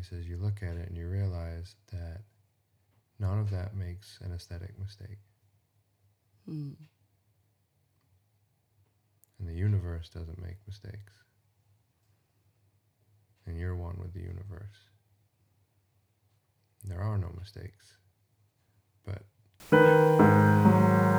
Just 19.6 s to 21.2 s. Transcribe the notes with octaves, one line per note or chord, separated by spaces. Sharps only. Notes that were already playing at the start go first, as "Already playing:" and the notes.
D#3 B4
G#2
F#3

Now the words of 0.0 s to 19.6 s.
says, You look at it and you realize that none of that makes an aesthetic mistake. Mm. And the universe doesn't make mistakes. And you're one with the universe. There are no mistakes. But